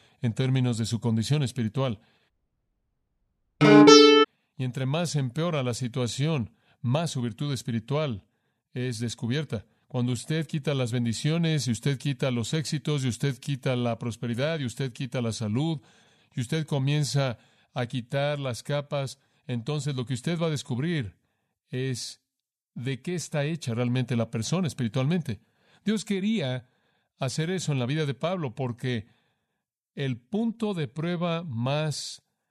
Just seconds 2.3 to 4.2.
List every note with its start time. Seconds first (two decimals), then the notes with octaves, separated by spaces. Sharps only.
3.61 D3 G#3
3.87 A4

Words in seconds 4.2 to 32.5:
Y entre más empeora la situación, más su virtud espiritual es descubierta. Cuando usted quita las bendiciones y usted quita los éxitos y usted quita la prosperidad y usted quita la salud y usted comienza a quitar las capas, entonces lo que usted va a descubrir es de qué está hecha realmente la persona espiritualmente. Dios quería hacer eso en la vida de Pablo porque el punto de prueba más